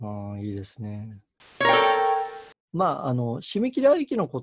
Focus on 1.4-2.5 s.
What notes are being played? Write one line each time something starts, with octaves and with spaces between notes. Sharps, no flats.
A4 A#4 C#5 G5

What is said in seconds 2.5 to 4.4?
まあ、あの、締め切りありきの